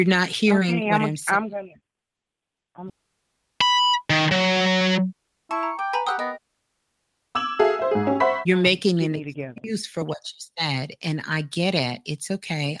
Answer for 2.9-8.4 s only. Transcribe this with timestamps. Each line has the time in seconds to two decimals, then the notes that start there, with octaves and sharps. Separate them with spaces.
3.61 B5
4.10 D#3
4.31 F#3
5.51 E4 A5 C#6
5.63 A#5
5.79 G5 D6
5.93 B4 G#5 A#5 B5
6.07 G4 C5 F#5 G5 D#6 E6 F#6
6.19 B3 A#4 D#5
7.35 D6 E6 G#6 E7 F#7
7.59 F#4 G#4 A4 E5 F5
7.79 C5 E5
7.91 G#2 G#4
8.07 C#4 G4
8.20 C5 E5 F#5 B5 C#6 B6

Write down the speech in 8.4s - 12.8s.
You're gonna making an me excuse for what you said, and I get it. It's okay.